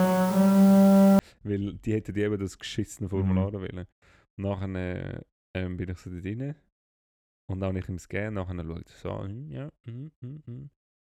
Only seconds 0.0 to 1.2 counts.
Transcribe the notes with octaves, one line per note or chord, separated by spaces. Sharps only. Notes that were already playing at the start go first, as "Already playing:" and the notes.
Already playing: F#3
G3